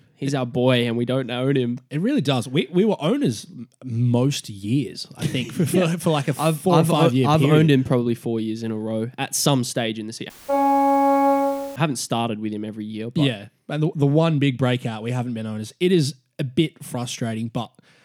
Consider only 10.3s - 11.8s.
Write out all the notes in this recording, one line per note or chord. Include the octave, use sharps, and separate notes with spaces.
C#4